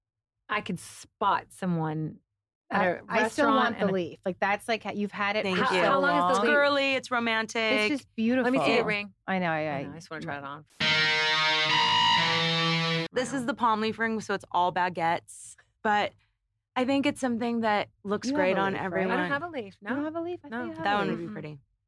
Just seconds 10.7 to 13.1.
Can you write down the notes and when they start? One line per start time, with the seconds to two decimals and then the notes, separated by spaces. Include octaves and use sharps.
10.81 D#3
11.71 A#5 B5
12.18 E3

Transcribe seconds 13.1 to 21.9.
This is own. the palm leaf ring, so it's all baguettes. But I think it's something that looks You great on leaf, right? everyone. I don't have a leaf. You don't No, have a leaf. I No. thought that one leaf. would be pretty.